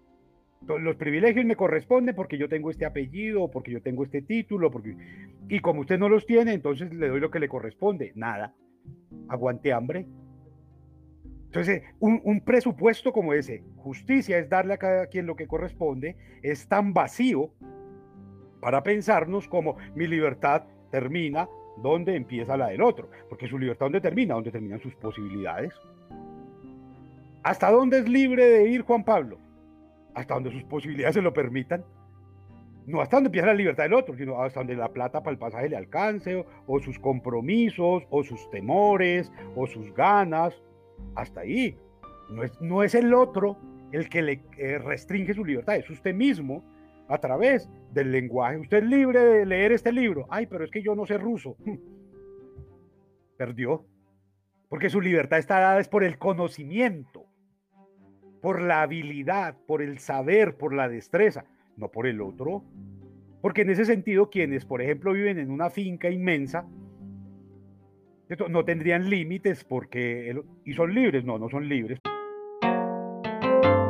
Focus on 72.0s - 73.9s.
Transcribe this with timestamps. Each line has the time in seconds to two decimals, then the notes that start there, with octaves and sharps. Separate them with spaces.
72.05 G#4
72.62 F#3 A#3 C#5
73.24 A3
73.42 G3 C4
73.63 G2 D4 A4 F5 C6